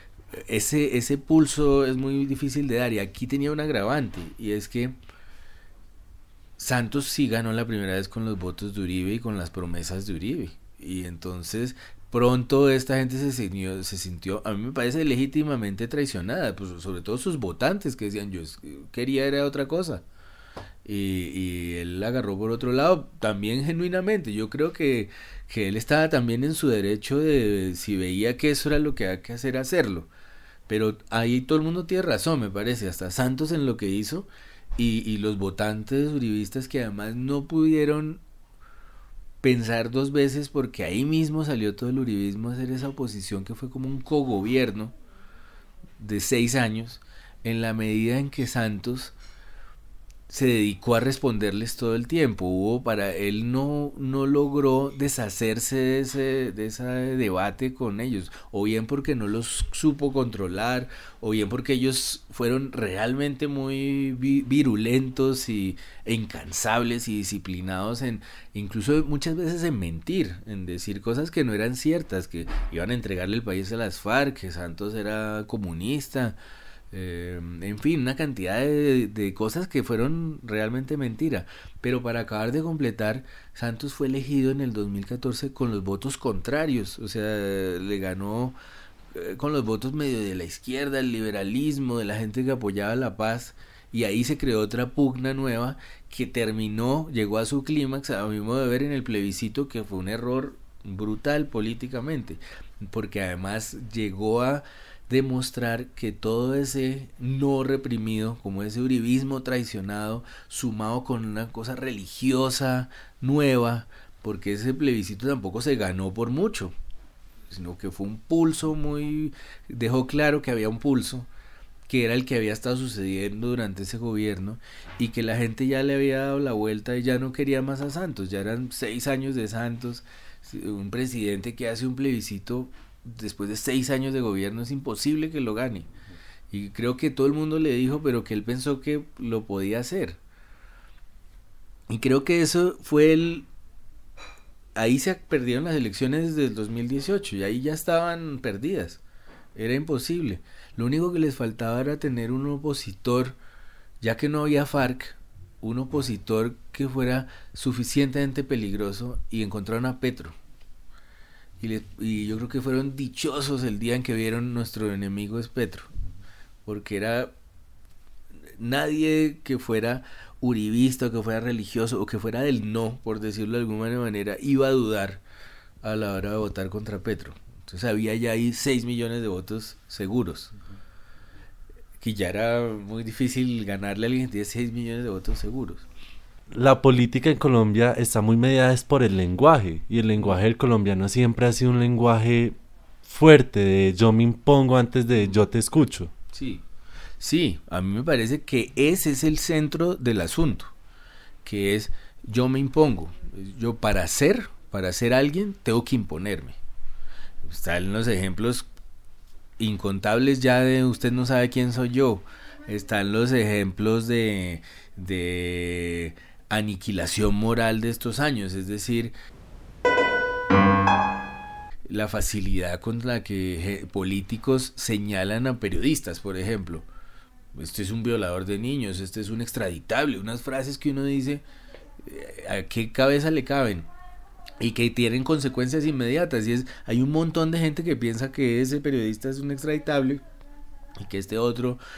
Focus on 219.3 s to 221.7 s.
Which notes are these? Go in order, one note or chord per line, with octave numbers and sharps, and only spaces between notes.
B4
B4
G2
G#5